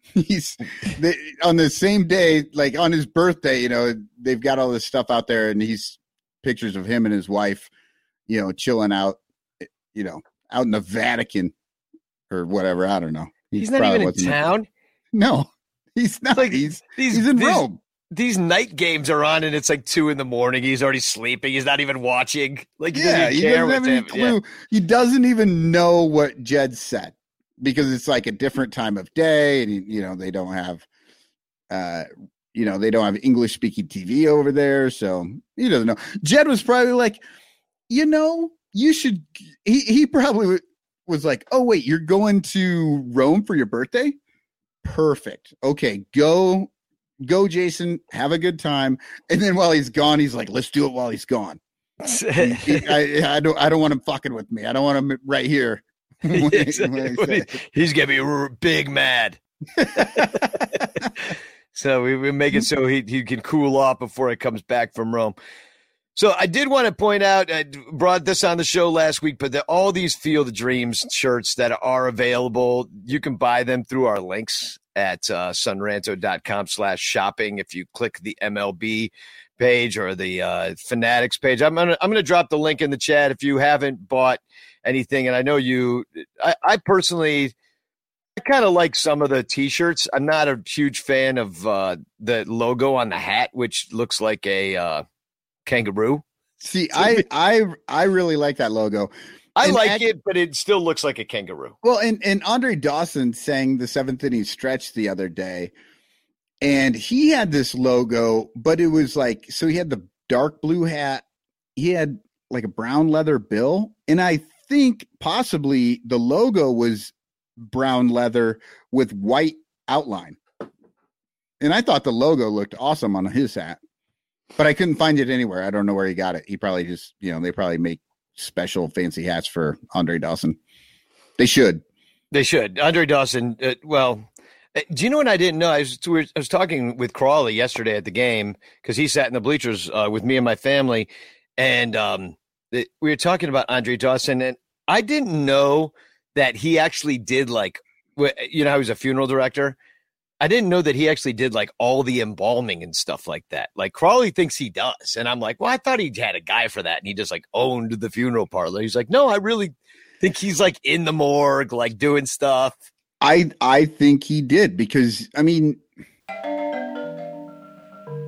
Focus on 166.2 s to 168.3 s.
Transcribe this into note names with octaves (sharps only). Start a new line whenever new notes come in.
G3 E5 G5
D4 D5 F5
D4 D5 F5
B3 C5 E5
D4
B4 D5
E3
G3 D5 F5
D4
G3
G3
G3
G3
D3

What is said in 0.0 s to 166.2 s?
He's they, on the same day, like on his birthday, you know, they've got all this stuff out there and he's pictures of him and his wife, you know, chilling out, you know, out in the Vatican or whatever. I don't know. He He's not even in wasn't there. town. No, he's not. Like, he's These he's in these, Rome. These night games are on, and it's like two in the morning. He's already sleeping. He's not even watching. Like he Yeah, doesn't he doesn't have any clue. He doesn't even know what Jed said because it's like a different time of day, and you know they don't have, uh, you know they don't have English speaking TV over there, so he doesn't know. Jed was probably like, you know, you should. He he probably was like, oh wait, you're going to Rome for your birthday? Perfect. Okay, go go, Jason. Have a good time. And then while he's gone, he's like, let's do it while he's gone. Yeah. He- I, I don't I don't want him fucking with me. I don't want him right here. When when he He's gonna be r- big mad. so we, we make it so he, he can cool off before he comes back from Rome. So I did want to point out, I brought this on the show last week, but the, all these Field of Dreams shirts that are available, you can buy them through our links at uh, sonranto.com slash shopping. If you click the MLB page or the uh, Fanatics page, I'm gonna I'm gonna drop the link in the chat if you haven't bought anything. And I know you, I, I personally, I kind of like some of the T-shirts. I'm not a huge fan of uh, the logo on the hat, which looks like a uh, kangaroo. See, I I I really like that logo. I And like act- it, but it still looks like a kangaroo. Well, and and Andre Dawson sang the seventh inning stretch the other day, and he had this logo, but it was like so he had the dark blue hat, he had like a brown leather bill, and I think possibly the logo was brown leather with white outline. And I thought the logo looked awesome on his hat, but I couldn't find it anywhere. I don't know where he got it. He probably just, you know, they probably make special fancy hats for Andre Dawson. They should. They should. Andre Dawson. Uh, well, uh, do you know what I didn't know? I was I was talking with Crawley yesterday at the game because he sat in the bleachers uh, with me and my family, and um, we were talking about Andre Dawson, and I didn't know that he actually did like, you know, how he's a funeral director. I didn't know that he actually did like all the embalming and stuff like that. Like Crawley thinks he does, and I'm like, well, I thought he had a guy for that, and he just like owned the funeral parlor. He's like, no, I really think he's like in the morgue, like doing stuff. I I think he did because I mean,